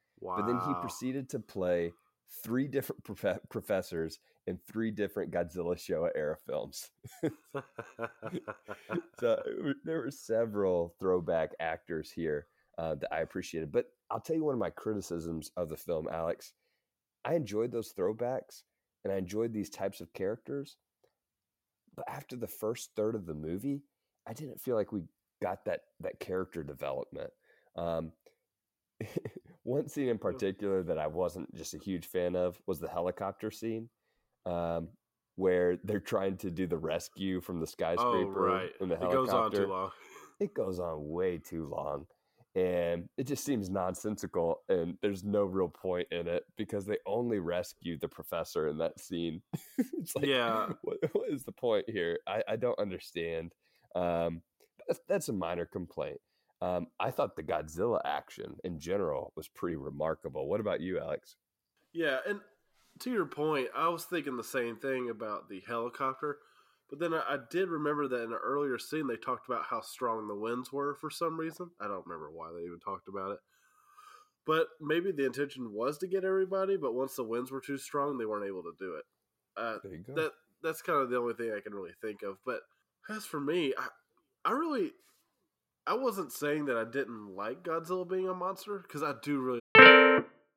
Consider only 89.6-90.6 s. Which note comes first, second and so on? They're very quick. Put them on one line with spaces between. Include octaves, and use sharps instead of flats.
A4 C4 A#4 D5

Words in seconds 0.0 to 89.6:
Wow. But then he proceeded to play three different prof- professors in three different Godzilla Showa era films. so there were several throwback actors here uh, that I appreciated. But I'll tell you one of my criticisms of the film, Alex. I enjoyed those throwbacks and I enjoyed these types of characters. But after the first third of the movie, I didn't feel like we got that that character development. Um, one scene in particular that I wasn't just a huge fan of was the helicopter scene, um, where they're trying to do the rescue from the skyscraper. Oh, right. In the It goes on too long. It goes on way too long, and it just seems nonsensical. And there's no real point in it because they only rescue the professor in that scene. it's like, Yeah. what, what is the point here? I, I don't understand. Um, that's, that's a minor complaint. Um, I thought the Godzilla action in general was pretty remarkable. What about you, Alex? Yeah, and to your point, I was thinking the same thing about the helicopter, but then I, I did remember that in an earlier scene they talked about how strong the winds were for some reason. I don't remember why they even talked about it. But maybe the intention was to get everybody, but once the winds were too strong, they weren't able to do it. Uh, There you go. that that's kind of the only thing I can really think of. But as for me, I, I really, I wasn't saying that I didn't like Godzilla being a monster because I do really